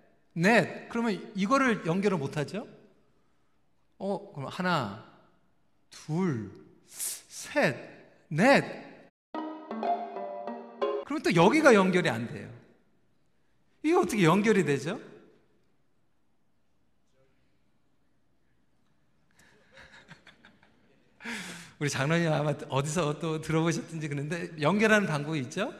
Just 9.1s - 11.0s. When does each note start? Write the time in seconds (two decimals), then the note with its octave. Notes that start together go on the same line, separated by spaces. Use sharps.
9.34 D#4 B5
9.71 A3
9.83 F5 F#5 G#5
10.16 G3
10.47 A#3
10.81 F4 G#4 C#5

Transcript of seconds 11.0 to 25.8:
그러면 또 여기가 연결이 안 돼요. 이게 어떻게 연결이 되죠? 우리 장로님 아마 어디서 또 들어보셨든지 그런데 연결하는 방법이 있죠?